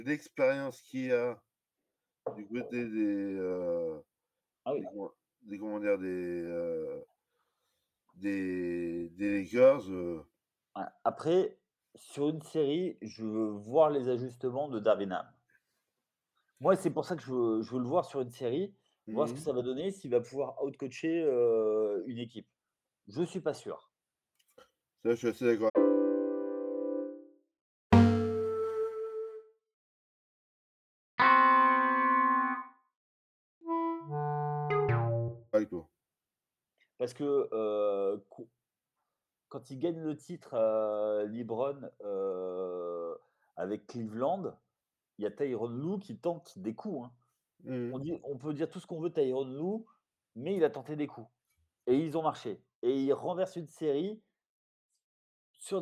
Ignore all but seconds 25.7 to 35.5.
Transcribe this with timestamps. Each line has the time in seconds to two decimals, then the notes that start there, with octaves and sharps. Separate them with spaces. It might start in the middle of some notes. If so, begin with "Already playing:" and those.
25.75 D4 E4 G4 B4 C5 D5
27.92 G2 A#3 A4
31.20 B3 C4 F#4
33.64 E4
34.03 D3
34.70 G#4
34.89 A#2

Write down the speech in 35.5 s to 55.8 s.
avec toi. Parce que euh, quand il gagne le titre euh, Libron euh, avec Cleveland, il y a Tyron Lou qui tente des coups. Hein. Mmh. On, dit, on peut dire tout ce qu'on veut Tyron Lou, mais il a tenté des coups. Et ils ont marché. Et il renverse une série sur